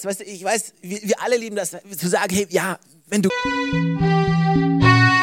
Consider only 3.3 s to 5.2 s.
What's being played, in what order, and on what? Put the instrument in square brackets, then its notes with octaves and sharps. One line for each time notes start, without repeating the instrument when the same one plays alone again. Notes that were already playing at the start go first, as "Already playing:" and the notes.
Already playing: [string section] B4
[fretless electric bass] C#4
E3
[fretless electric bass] E3 [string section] G4
[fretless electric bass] E3
C#4
[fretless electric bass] A#2 [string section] F#4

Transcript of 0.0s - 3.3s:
Weißt du, ich weiß, wir, wir alle lieben das, zu sagen, hey, ja, wenn du